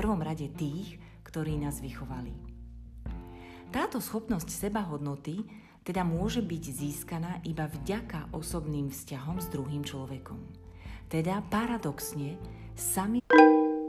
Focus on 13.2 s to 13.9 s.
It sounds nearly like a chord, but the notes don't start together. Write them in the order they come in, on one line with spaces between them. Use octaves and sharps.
B4 D#4 A#4 G5